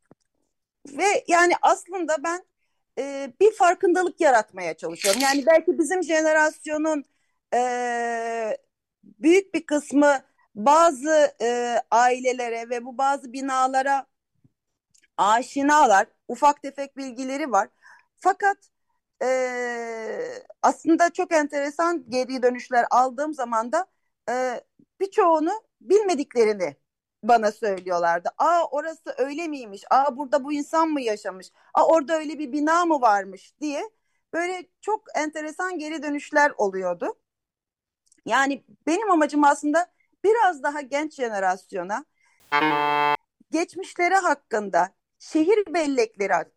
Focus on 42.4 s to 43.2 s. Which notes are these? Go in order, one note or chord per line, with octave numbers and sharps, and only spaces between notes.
D3
D#3
D3